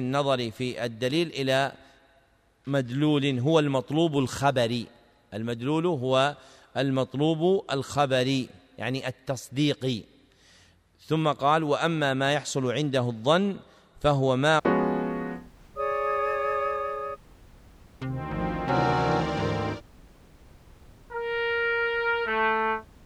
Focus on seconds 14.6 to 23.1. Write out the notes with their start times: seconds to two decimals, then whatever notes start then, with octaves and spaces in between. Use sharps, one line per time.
14.65 F3 G#3 B3 C#4 F#4
15.76 G#4 C#5 D5 D#6
18.02 D2 C3 D#3 C4
18.31 G#1 F3
18.68 C3 E3 F#3 C#4 F#4 A#4 D5
19.37 G#2 D3
21.13 A#4
22.26 A3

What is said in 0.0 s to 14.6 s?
النظر في الدليل إلى مدلول هو المطلوب الخبري. المدلول هو المطلوب الخبري يعني التصديقي ثم قال وأما ما يحصل عنده الظن فهو ما